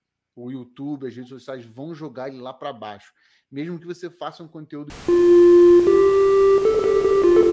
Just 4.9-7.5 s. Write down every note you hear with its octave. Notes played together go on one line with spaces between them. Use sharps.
F4
G4
A4
A4
G4
G4
F4
A4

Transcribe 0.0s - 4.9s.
O YouTube, as redes sociais vão jogar ele lá para baixo, mesmo que você faça um conteúdo